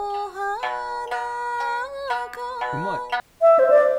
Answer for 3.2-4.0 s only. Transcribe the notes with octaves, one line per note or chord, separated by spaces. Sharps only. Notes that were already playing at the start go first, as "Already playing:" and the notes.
E5
C5
D5